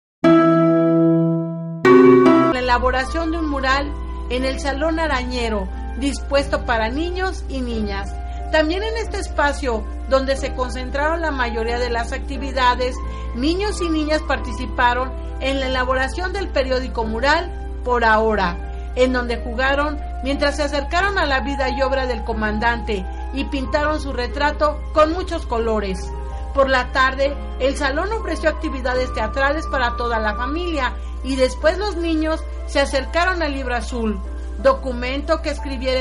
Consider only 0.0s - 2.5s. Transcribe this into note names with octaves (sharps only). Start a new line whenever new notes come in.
E3 E4
C3 F#4
E4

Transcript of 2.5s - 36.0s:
la elaboración de un mural en el Salón Arañero, dispuesto para niños y niñas. También en este espacio, donde se concentraron la mayoría de las actividades, niños y niñas participaron en la elaboración del periódico mural Por Ahora, en donde jugaron mientras se acercaron a la vida y obra del comandante y pintaron su retrato con muchos colores. Por la tarde, el salón ofreció actividades teatrales para toda la familia y después los niños se acercaron al libro azul, documento que escribiera